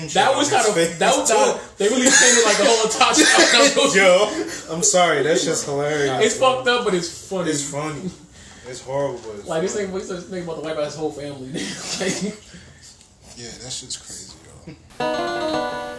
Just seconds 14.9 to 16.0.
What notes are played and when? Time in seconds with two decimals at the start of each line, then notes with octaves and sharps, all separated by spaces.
15.00 B3 D#4
15.14 D4
15.18 F4
15.27 D4
15.36 B3 D#4
15.48 D#4
15.53 B3 D4
15.72 B3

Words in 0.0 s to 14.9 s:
shit that was kind of face. that was kind of they really painted like the whole Itachi. Yo, I'm sorry. That's just hilarious. it's fucked up, but it's funny. It's funny. It's horrible. But it's like this funny. thing, this thing about the wipe out his whole family. like, Yeah, that shit's crazy,